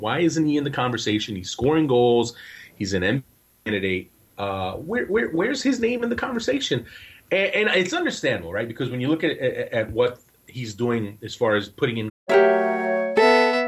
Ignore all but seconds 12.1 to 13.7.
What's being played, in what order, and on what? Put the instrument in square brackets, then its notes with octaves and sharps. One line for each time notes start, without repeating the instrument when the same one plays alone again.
[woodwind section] F#3 A3 C#5 [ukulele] G4 A#4 E5
[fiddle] B3 E5 [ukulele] A4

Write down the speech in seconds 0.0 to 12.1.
Why isn't he in the conversation? He's scoring goals. He's an MVP candidate. Uh, where, where where's his name in the conversation? And, and it's understandable, right? Because when you look at, at, at what he's doing as far as putting in